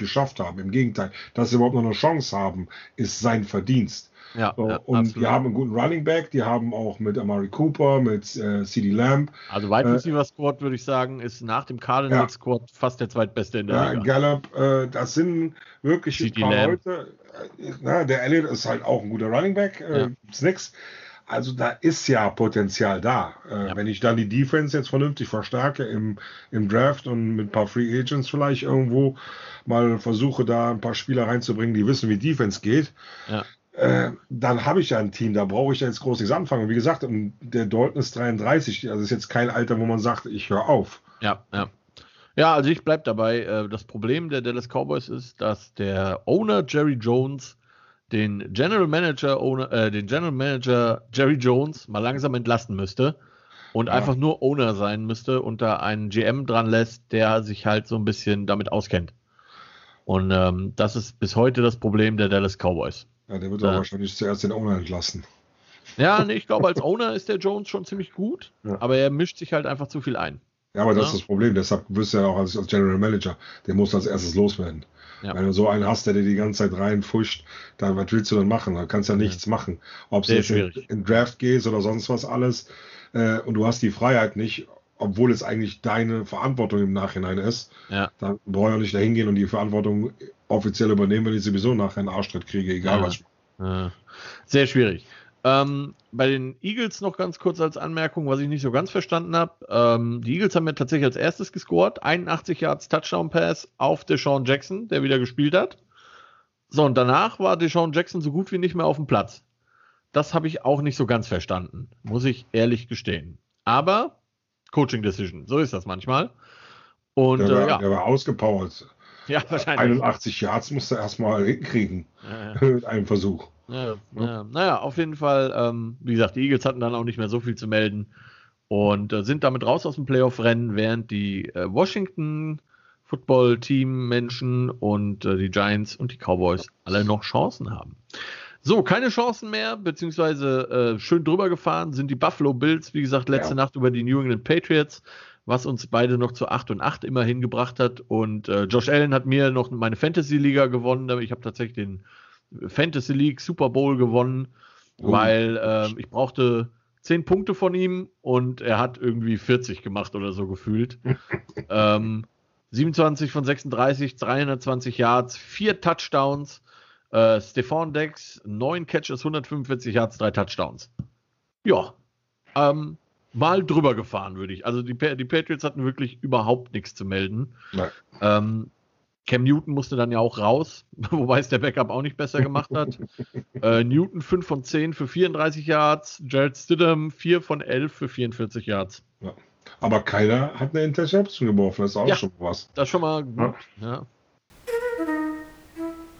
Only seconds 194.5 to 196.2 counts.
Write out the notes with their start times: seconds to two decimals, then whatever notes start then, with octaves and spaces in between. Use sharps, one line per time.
194.68 B4
194.72 A#4
194.80 B4
194.89 A#4
194.98 E4
195.06 D#4
195.76 E4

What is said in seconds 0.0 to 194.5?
geschafft haben. Im Gegenteil, dass sie überhaupt noch eine Chance haben, ist sein Verdienst. Ja, so, ja, und absolut. die haben einen guten Running Back, die haben auch mit Amari Cooper, mit äh, CD Lamb. Also Wide äh, Receiver Squad, würde ich sagen, ist nach dem Cardinals ja. Squad fast der zweitbeste in der ja, Liga. Gallup, äh, das sind wirklich ein paar Lamb. Leute. Äh, na, der Elliott ist halt auch ein guter Running Back, äh, ja. ist nix. Also da ist ja Potenzial da. Äh, ja. Wenn ich dann die Defense jetzt vernünftig verstärke im, im Draft und mit ein paar Free Agents vielleicht irgendwo mal versuche, da ein paar Spieler reinzubringen, die wissen, wie Defense geht, ja. Äh, dann habe ich ja ein Team, da brauche ich ja jetzt groß nichts anfangen. Wie gesagt, der Dalton ist 33, also ist jetzt kein Alter, wo man sagt, ich höre auf. Ja, ja. Ja, also ich bleibe dabei. Äh, das Problem der Dallas Cowboys ist, dass der Owner Jerry Jones den General Manager, Owner, äh, den General Manager Jerry Jones mal langsam entlasten müsste und ja. einfach nur Owner sein müsste und da einen GM dran lässt, der sich halt so ein bisschen damit auskennt. Und ähm, das ist bis heute das Problem der Dallas Cowboys. Ja, der wird ja. wahrscheinlich zuerst den Owner entlassen. Ja, nee, ich glaube, als Owner ist der Jones schon ziemlich gut, ja. aber er mischt sich halt einfach zu viel ein. Ja, aber das ist das Problem. Deshalb wirst du ja auch als, als General Manager, der muss als erstes loswerden. Ja. Wenn du so einen hast, der dir die ganze Zeit reinfuscht, dann was willst du dann machen? Da kannst du ja nichts machen. Ob du jetzt in, in, Draft gehst oder sonst was alles äh, und du hast die Freiheit nicht, obwohl es eigentlich deine Verantwortung im Nachhinein ist, ja. dann brauche ich auch nicht dahin gehen und die Verantwortung offiziell übernehmen, wenn ich sowieso nachher einen Arschtritt kriege, egal ja. was. Ja. Sehr schwierig. Ähm, bei den Eagles noch ganz kurz als Anmerkung, was ich nicht so ganz verstanden habe. Ähm, die Eagles haben ja tatsächlich als erstes gescored. 81 Yards Touchdown Pass auf Deshaun Jackson, der wieder gespielt hat. So, und danach war Deshaun Jackson so gut wie nicht mehr auf dem Platz. Das habe ich auch nicht so ganz verstanden, muss ich ehrlich gestehen. Aber Coaching Decision, so ist das manchmal. Und der war, äh, ja. der war ausgepowert. Ja, wahrscheinlich. 81 Yards musste er erstmal hinkriegen ja, ja. mit einem Versuch. Ja, ja. Naja, auf jeden Fall, ähm, wie gesagt, die Eagles hatten dann auch nicht mehr so viel zu melden und äh, sind damit raus aus dem Playoff-Rennen, während die äh, Washington Football-Team-Menschen und äh, die Giants und die Cowboys alle noch Chancen haben. So, keine Chancen mehr, beziehungsweise äh, schön drüber gefahren sind die Buffalo Bills, wie gesagt, letzte ja. Nacht über die New England Patriots was uns beide noch zu 8 und 8 immerhin gebracht hat. Und äh, Josh Allen hat mir noch meine Fantasy-Liga gewonnen. Ich habe tatsächlich den Fantasy League Super Bowl gewonnen, oh. weil äh, ich brauchte 10 Punkte von ihm und er hat irgendwie 40 gemacht oder so gefühlt. ähm, 27 von 36, 320 Yards, 4 Touchdowns. Äh, Stefan Dex, 9 Catches, 145 Yards, 3 Touchdowns. Ja, ähm, mal drüber gefahren, würde ich. Also die, die Patriots hatten wirklich überhaupt nichts zu melden. Ähm, Cam Newton musste dann ja auch raus, wobei es der Backup auch nicht besser gemacht hat. äh, Newton 5 von 10 für 34 Yards, Jared Stidham 4 von 11 für 44 Yards. Ja. Aber keiner hat eine Interception geworfen, das ist auch ja, schon was. Das ist schon mal gut. Ja,